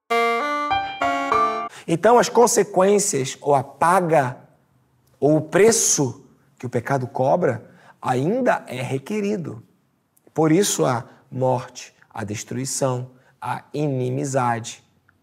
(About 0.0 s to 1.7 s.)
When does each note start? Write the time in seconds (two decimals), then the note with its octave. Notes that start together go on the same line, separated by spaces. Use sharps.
0.10 A#3
0.41 D4
0.71 G5
1.01 C#4 F5
1.32 A3 D6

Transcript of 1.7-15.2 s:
Então, as consequências, ou a paga, ou o preço que o pecado cobra, ainda é requerido. Por isso a morte, a destruição, a inimizade,